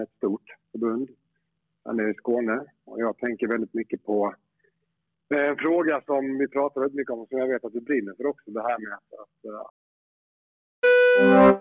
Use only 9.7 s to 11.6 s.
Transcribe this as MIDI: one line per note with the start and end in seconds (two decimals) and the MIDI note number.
10.83 11.37 71
11.17 11.49 55
11.17 11.49 60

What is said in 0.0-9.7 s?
ett stort förbund här nere i Skåne. Och jag tänker väldigt mycket på en fråga som vi pratar väldigt mycket om och som jag vet att du brinner för också. Det här med att, att,